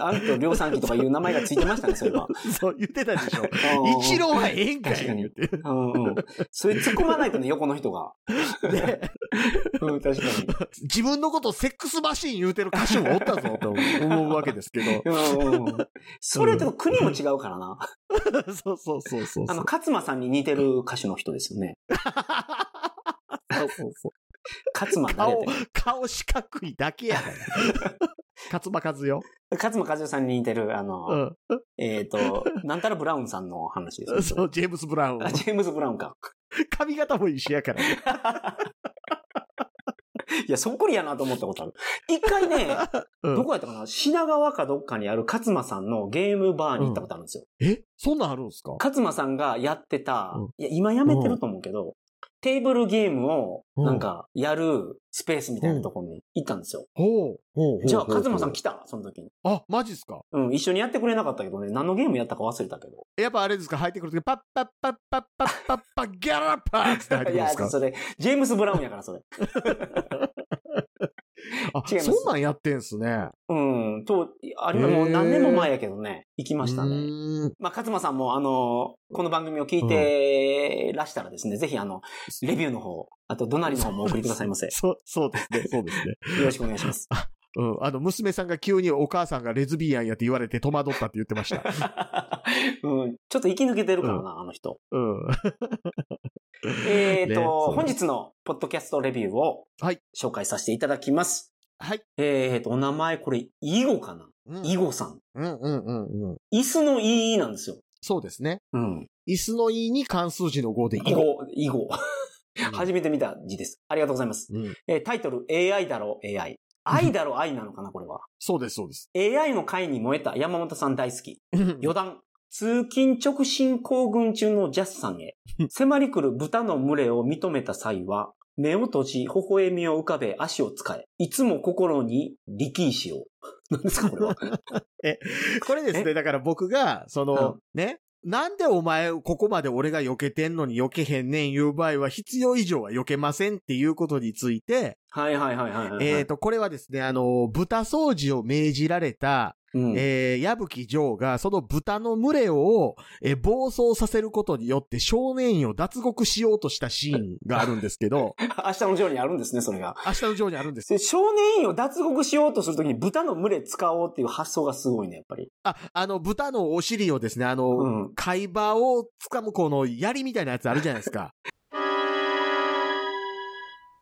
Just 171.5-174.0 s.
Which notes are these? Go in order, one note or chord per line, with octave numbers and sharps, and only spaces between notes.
C#4 D4 G4 D#5 B5 G#6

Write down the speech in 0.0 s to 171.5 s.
た量産機とかいう名前がついてましたね、それは。そう、言ってたでしょ。うんイチローはええんかい確かに言って。うんうん。それ突っ込まないとね、横の人が。で、うん、確か自分のことをセックスマシーン言うてる歌手もおったぞと思うわけですけど。に。うんうん。それと国も違うからな。そうそうそうそう。あの、勝間さんに似てる歌手の人ですよね。そうそうそう。勝間誰顔で、顔四角いだけやから。勝間和代勝間和代さんに似てる、あの、うん。えっ、と、なんたらブラウンさんの話ですよそう、ジェームス・ブラウンあ、。ジェームズ・ブラウンか。髪型も一緒やから。いや、そっくりやなと思ったことある。一回ね、うんどこやったかな？品川かどっかにある勝間さんのゲームバーに行ったことあるんですよ。え？そんなんあるんですか？勝間さんがやってた、うんいや、今やめてると思うけど、テーブルゲームを、うんなんか、やるスペースみたいなところに行ったんですよ。ほう。ほう。じゃあ、勝間さん来たその時に。あ、マジっすか？うん、一緒にやってくれなかったけどね、何のゲームやったか忘れたけど。やっぱあれですか？入ってくるとき、パッパッパッパッパッパッパッギャラッパーって入ってくいや、るんですか？それ、ジェームス・ブラウンやから、それ。あ、違いますそんなんやってんすね。うん、と、あれももう何年も前やけどね、行きましたうね。まあ、勝間さんも、あの、この番組を聞いてらしたらですね、ぜひ、あの、レビューの方、あと、ドナリの方もお送りくださいませ。よ そう、そうですね。そうですね。ろしくお願いします。うん。あの、娘さんが急にお母さんがレズビアンやって言われて戸惑ったって言ってました。うん、ちょっと生き抜けてるからな、あの人。うん。えっ、ねと、本日のポッドキャストレビューをはい紹介させていただきます。はい。えっ、と、お名前これ、イゴかな？うんイゴさん。うんうんうんうん。椅子のいいなんですよ。そうですね。うん。椅子のいいに関数字の5でイゴ、イゴ。初めて見た字です。ありがとうございます。うん。えータイトル、AI だろ、AI。愛だろ、愛なのかな、これは。そうです、そうです。AI の会に燃えた山本さん大好き。う ん余談。通勤直進行軍中のジャスさんへ。迫り来る豚の群れを認めた際は、目を閉じ、微笑みを浮かべ、足を使え。いつも心に力石を。何ですか、これは？これですね、だから僕が、その、ね、なんでお前、ここまで俺が避けてんのに避けへんねん言う場合は必要以上は避けませんっていうことについて、はいはいはいはい、はい。えっ、と、これはですね、あの、豚掃除を命じられた、うん、えー、矢吹城が、その豚の群れを、えー暴走させることによって少年院を脱獄しようとしたシーンがあるんですけど、 明日のジョーにあるんですね、それが。明日の城にあるんです。で少年院を脱獄しようとするときに豚の群れ使おうっていう発想がすごいね、やっぱり。あ、あの、豚のお尻をですね、あの、うん。海馬を掴むこの槍みたいなやつあるじゃないですか。